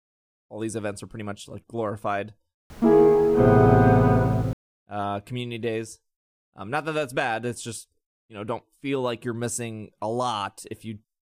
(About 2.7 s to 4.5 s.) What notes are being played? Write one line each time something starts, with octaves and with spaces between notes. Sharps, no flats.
D#3 A#3 E4 G#4
A1 C3 B3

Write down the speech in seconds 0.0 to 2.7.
all these events are pretty much like glorified